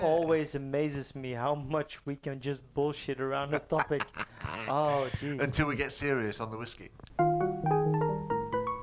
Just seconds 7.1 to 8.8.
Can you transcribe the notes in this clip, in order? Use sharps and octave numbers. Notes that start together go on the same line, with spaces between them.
D#3 F4 F5
G3 F#4 F#5
D#3 G5
G#4 G#5
D#3
A5
A#4 A#5
G3
A2 A#4 A#5
A2 B4 B5
C#6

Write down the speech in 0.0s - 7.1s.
always amazes me how much we can just bullshit around a topic. oh, jeez. Until we get serious on the whiskey.